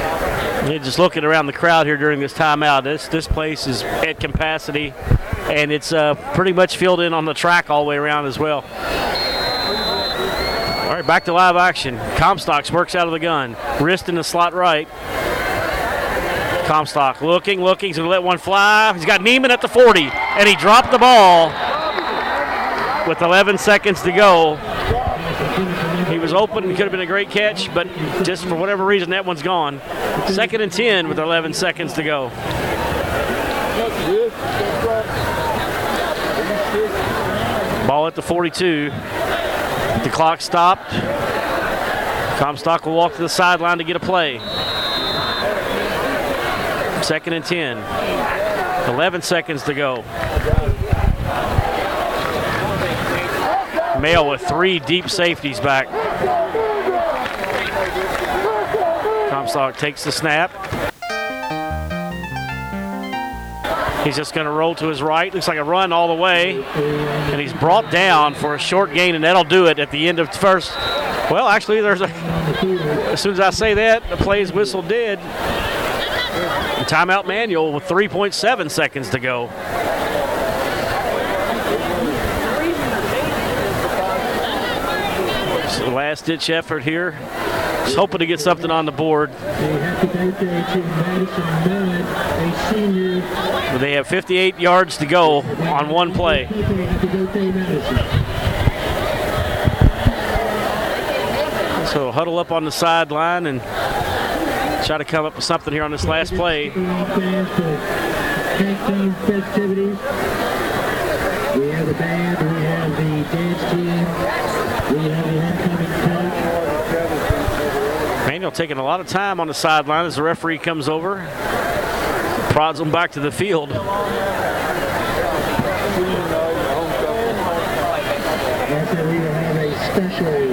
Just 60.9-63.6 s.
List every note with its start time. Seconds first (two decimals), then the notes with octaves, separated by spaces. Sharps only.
61.02 F5
61.09 A3 D#5 G5
61.30 C4
61.43 A5
61.50 D#3 D#5 G5
61.70 D#2
61.90 F3 D#5 G5
62.11 C2 A#5
62.23 A5
62.31 C3 G5
62.48 C2 F5 A5
62.73 G3
62.93 C4
63.03 C6
63.12 A#2 G5 A#5
63.33 A#1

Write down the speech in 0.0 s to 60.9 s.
Just looking around the crowd here during this timeout, this this place is at capacity, and it's uh, pretty much filled in on the track all the way around as well. All right, back to live action. Comstocks works out of the gun, Rist in the slot right. Comstock looking, looking. He's gonna let one fly. He's got Neiman at the 40, and he dropped the ball with 11 seconds to go. He was open. It could have been a great catch, but just for whatever reason, that one's gone. Second and 10 with 11 seconds to go. Ball at the 42. The clock stopped. Comstock will walk to the sideline to get a play. Second and 10. 11 seconds to go. Male with three deep safeties back. Comstock takes the snap.